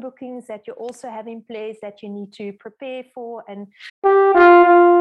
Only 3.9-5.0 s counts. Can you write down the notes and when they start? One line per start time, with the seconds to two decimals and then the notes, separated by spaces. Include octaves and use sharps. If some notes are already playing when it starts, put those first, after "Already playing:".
4.04 G4
4.34 F4
4.64 F4